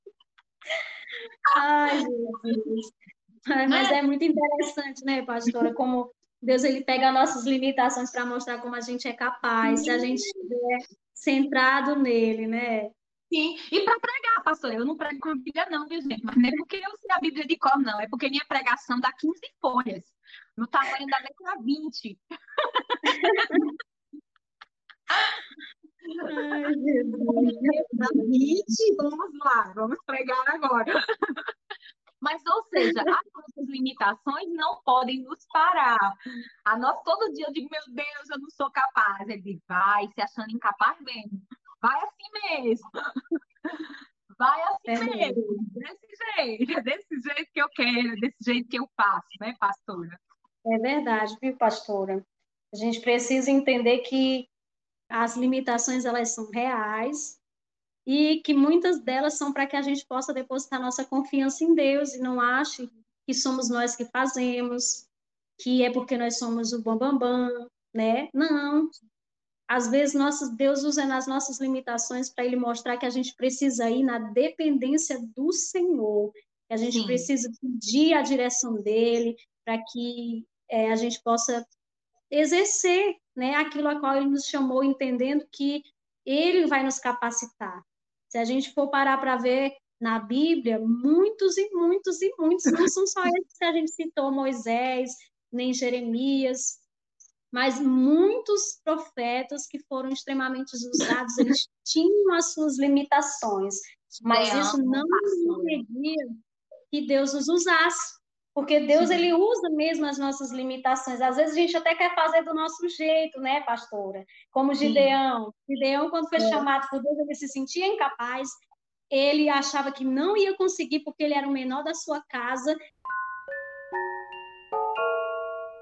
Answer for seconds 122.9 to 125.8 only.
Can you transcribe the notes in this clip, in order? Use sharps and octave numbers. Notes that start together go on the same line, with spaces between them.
C6 F#6
C#5 A6
F#4 G#5 A#5 A6 A#6
F7
A4 C#5 F#5 G#5 A5 D#6
A#4 E5 C#6 F6 D#7 F7